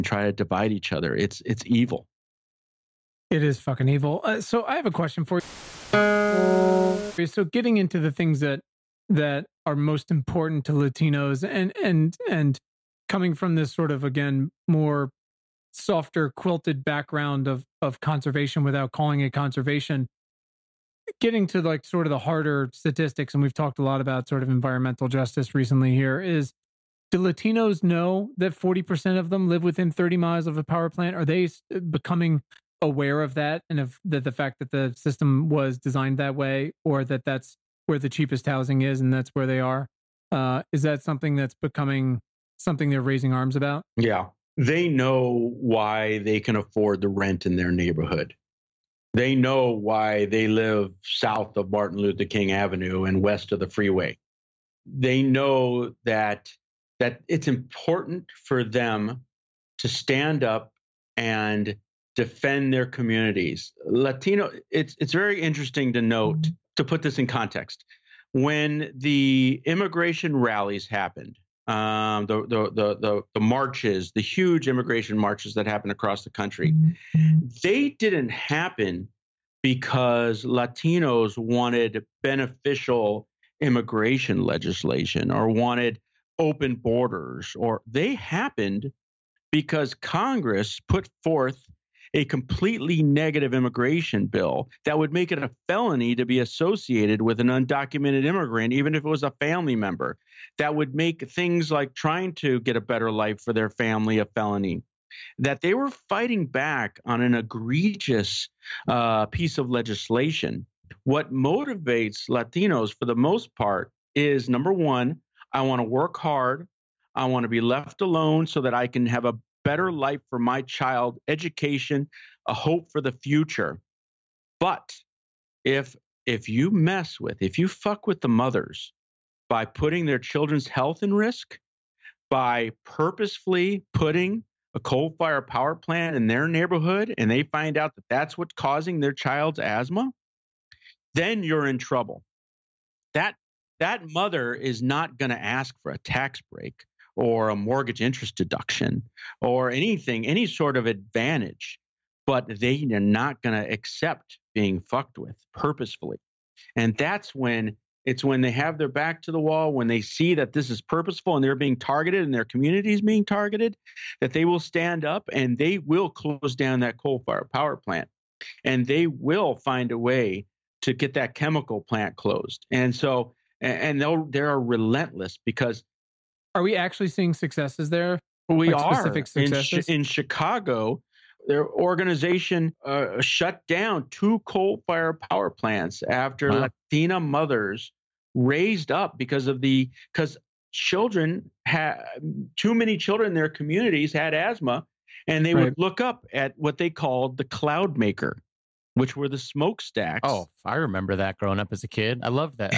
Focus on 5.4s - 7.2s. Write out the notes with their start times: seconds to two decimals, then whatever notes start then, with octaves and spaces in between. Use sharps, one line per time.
5.93 G#3
6.31 F#3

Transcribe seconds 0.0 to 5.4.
try to divide each other. It's it's evil. It is fucking evil. Uh, so I have a question for